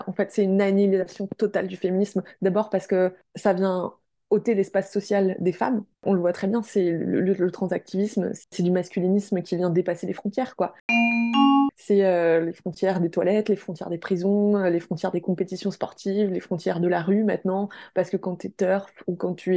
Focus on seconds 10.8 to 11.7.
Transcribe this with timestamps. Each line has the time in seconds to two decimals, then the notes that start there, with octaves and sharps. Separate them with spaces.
10.89 A#3 F5
11.11 A#3
11.33 C#4 G#5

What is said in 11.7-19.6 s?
C'est euh, les frontières des toilettes, les frontières des prisons, les frontières des compétitions sportives, les frontières de la rue maintenant, parce que quand tu es turf ou quand tu